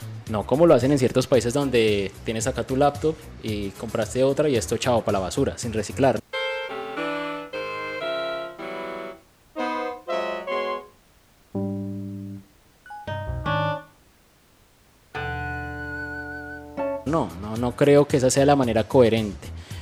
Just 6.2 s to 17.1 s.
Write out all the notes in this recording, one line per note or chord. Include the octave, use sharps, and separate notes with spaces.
A4 A#4 C5
C3 A3 C#4 G4
E3 D4
G#2 D#3 C5
C#3 F3 A#4 E5
E3 F#3 G3 B3 E4
B3 D#4 C5
F#3 G#3 F4 C5 D#5 E5
G#3 B3 F#4 C#5 C6
G#2 G3 D4
G#5 F#6
G2 C3 D#4
B1 F2 B2
G#2 D#3 C#4 D4
D#2 B2 D3 E3 F#6
C#4 E5 A5